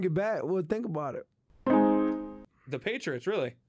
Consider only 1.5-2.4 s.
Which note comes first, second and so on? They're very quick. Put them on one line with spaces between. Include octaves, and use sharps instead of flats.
C4 D#4 G#3